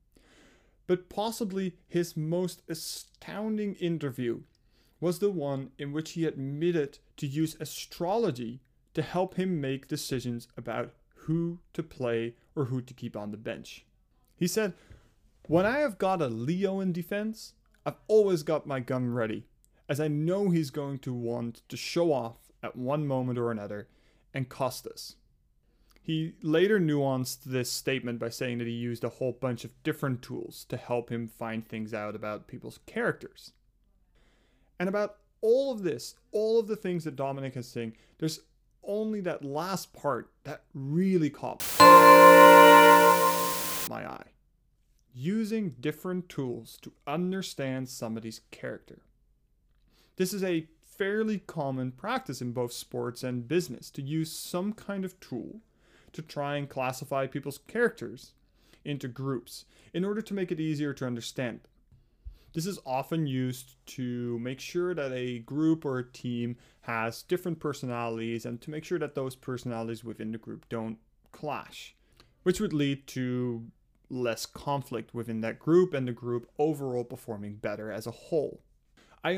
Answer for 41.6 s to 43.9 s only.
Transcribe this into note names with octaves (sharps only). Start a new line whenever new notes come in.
F3 D4 A#4 C6